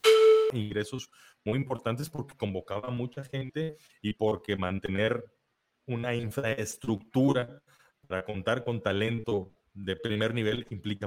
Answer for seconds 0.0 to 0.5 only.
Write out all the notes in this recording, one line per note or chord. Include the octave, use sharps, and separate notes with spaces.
A4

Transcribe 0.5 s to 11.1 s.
ingresos muy importantes porque convocaba a mucha gente y porque mantener una infraestructura para contar con talento de primer nivel implica